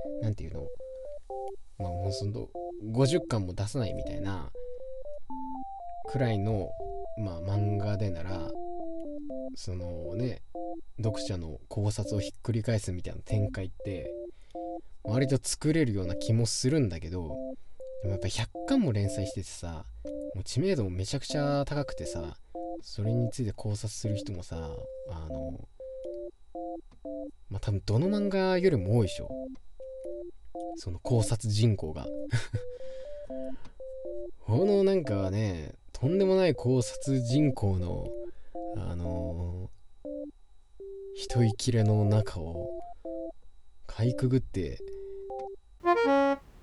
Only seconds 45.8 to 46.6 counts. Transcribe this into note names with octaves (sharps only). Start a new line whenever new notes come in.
F4
A#4
C#4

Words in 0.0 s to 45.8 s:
何て言うの？まあもうその 50巻も出さないみたいな くらいのまあ漫画でならそのね読者の考察をひっくり返すみたいな展開って割と作れるような気もするんだけど でもやっぱ100巻も連載しててさ もう知名度もめちゃくちゃ高くてさそれについて考察する人もさあのまあ多分どの漫画よりも多いでしょ。その考察人口が。このなんかねとんでもない考察人口のあのー、一息切れの中をかいくぐって